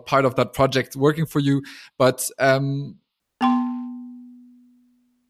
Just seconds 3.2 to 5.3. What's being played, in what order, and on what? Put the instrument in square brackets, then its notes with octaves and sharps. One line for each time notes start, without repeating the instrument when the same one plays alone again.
[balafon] B3 G5 C6